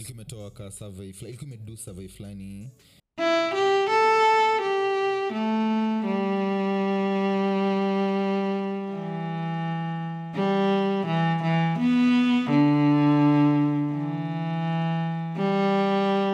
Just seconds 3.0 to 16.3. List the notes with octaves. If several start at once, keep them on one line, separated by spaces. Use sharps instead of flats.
E4
G4
A4
G4
A3
G3
E3
G3
E3
E3
B3
D3
E3
G3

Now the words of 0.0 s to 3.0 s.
Ilikuwa imetoa ka survey ilikuwa imedu survey fulani